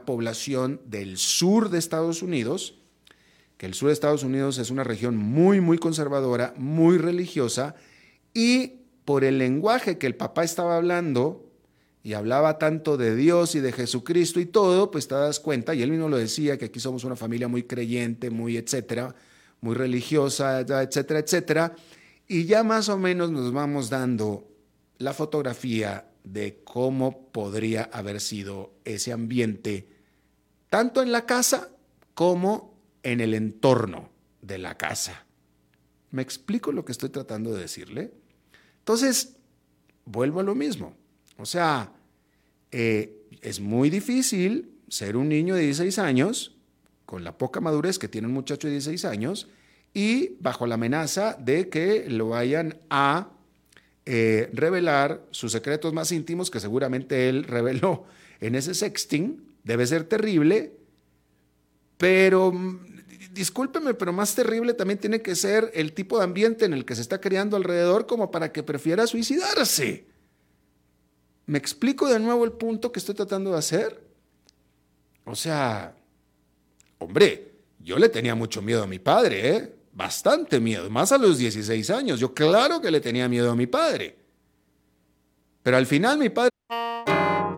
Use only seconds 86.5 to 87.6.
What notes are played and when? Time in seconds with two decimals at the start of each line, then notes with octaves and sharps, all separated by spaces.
86.71 A#3
87.07 F#2 D#3 F3 G#3 D4 G4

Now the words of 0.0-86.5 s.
población del sur de Estados Unidos, que el sur de Estados Unidos es una región muy, muy conservadora, muy religiosa, y por el lenguaje que el papá estaba hablando, y hablaba tanto de Dios y de Jesucristo y todo, pues te das cuenta, y él mismo lo decía, que aquí somos una familia muy creyente, muy etcétera, muy religiosa, etcétera, etcétera, y ya más o menos nos vamos dando la fotografía de cómo podría haber sido ese ambiente, tanto en la casa como en el entorno de la casa. ¿Me explico lo que estoy tratando de decirle? Entonces, vuelvo a lo mismo. O sea, eh, es muy difícil ser un niño de 16 años, con la poca madurez que tiene un muchacho de 16 años, y bajo la amenaza de que lo vayan a eh, revelar sus secretos más íntimos, que seguramente él reveló en ese sexting, debe ser terrible, pero mm, discúlpeme, pero más terrible también tiene que ser el tipo de ambiente en el que se está creando alrededor como para que prefiera suicidarse. ¿Me explico de nuevo el punto que estoy tratando de hacer? O sea, hombre, yo le tenía mucho miedo a mi padre, ¿eh? Bastante miedo, más a los 16 años. Yo claro que le tenía miedo a mi padre. Pero al final mi padre